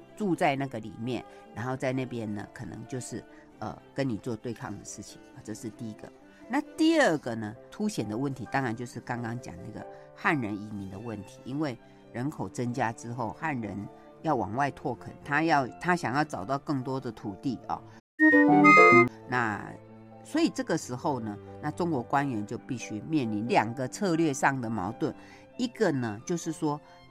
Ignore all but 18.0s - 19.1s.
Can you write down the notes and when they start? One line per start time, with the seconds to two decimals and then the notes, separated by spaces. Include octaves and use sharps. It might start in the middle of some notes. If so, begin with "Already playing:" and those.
18.20 D#4 A#6
18.32 D4 B4
18.48 D#3 G3 F#5
18.64 D#6 C7
18.77 F4 A4 B4 C#5
18.92 B2 F4